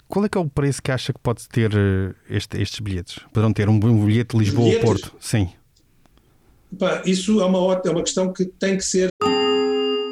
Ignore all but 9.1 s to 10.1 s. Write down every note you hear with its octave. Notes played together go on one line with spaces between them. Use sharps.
C4 G#4 G5 A5 D#6